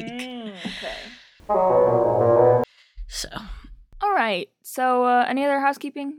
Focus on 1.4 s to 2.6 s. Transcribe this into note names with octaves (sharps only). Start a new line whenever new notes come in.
G#3
F#3
B2
A#2
G#2
A#2
B2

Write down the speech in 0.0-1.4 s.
Mm, okay.